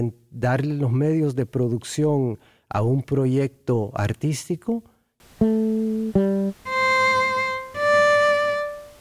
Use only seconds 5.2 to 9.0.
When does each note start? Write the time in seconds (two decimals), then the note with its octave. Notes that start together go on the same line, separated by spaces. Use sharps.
5.41 A3
6.15 G3
6.69 C5
7.79 D5